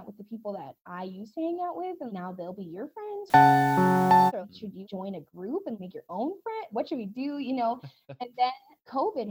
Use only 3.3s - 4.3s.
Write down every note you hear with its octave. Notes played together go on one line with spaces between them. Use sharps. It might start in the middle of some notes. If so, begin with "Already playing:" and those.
C#3 F#5 A5
F#3
A5